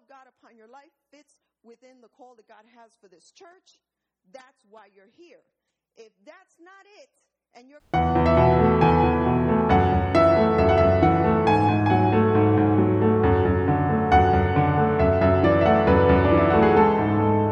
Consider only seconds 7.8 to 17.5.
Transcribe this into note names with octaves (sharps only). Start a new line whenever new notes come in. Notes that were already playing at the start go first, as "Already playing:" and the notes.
E2 F#5
E2
E5
B2 F#5
A3
E2 G#5
E2
B2
A3
F#2 F#5
F#2
E3 E5
A3
F#2 E5
F#5
F#2 E5
E3 F#5
A3
G#2 G#5
G#2
G#5
F#3 F#5
A3
G#2
G#2
F#3
A3
F#2
F#2
D3
A3
F#2 F#5
F#2
D3
A3
F#2 E5
F#2 E5
E3 D5
E5
A3 F#5
F#2 B4
F#2
D4
E3
E4
A3 F#4
G#4
G#3 A4
G#2
G#3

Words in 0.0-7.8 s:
of God upon your life fits within the call that God has for this church. That's why you're here. If that's not it, and you're